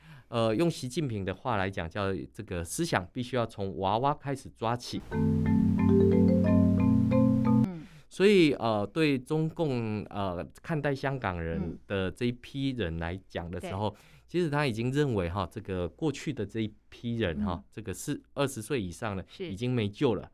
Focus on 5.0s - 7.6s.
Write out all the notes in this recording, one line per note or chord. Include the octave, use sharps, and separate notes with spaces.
F#2 D#3 A3 C4 A4
G2 F#3 A3 C4
G2 F#3 A3 C4
G4
A4
G2 F#3 A3 C4 B4
C5
G2 F#3 A3 C4 D#5
B2 A3 C4
B2 A3 C4 C5
B2 A3 C4